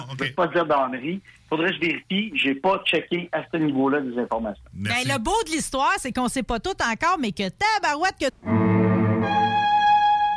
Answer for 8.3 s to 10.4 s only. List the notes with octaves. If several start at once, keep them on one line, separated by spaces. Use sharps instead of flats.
F#2 A2
G#5